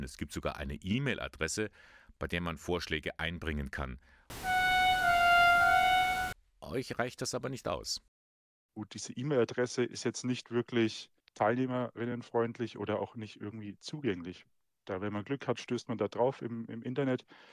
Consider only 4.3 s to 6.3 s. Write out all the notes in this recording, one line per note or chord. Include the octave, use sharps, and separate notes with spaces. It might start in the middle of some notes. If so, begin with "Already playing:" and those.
F#5
F5
F#5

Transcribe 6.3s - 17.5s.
Euch reicht das aber nicht aus. Gut, diese E-Mail-Adresse ist jetzt nicht wirklich teilnehmerinnenfreundlich oder auch nicht irgendwie zugänglich. Da, wenn man Glück hat, stößt man da drauf im, im Internet.